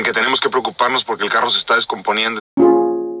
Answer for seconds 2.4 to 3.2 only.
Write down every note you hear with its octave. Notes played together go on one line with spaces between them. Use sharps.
C#4 F4 G#4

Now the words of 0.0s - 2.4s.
que tenemos que preocuparnos porque el carro se está descomponiendo